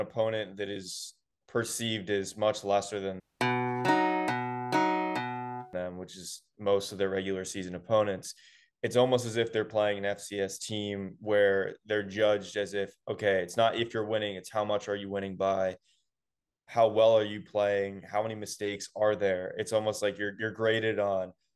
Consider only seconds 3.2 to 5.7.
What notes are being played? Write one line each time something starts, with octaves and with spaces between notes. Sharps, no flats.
B2
F#3 D#4
B2
F#3 D#4
B2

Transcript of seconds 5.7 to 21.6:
them, which is most of their regular season opponents it's almost as if they're playing an FCS team where they're judged as if, okay, it's not if you're winning, it's how much are you winning by, how well are you playing, how many mistakes are there. It's almost like you're you're graded on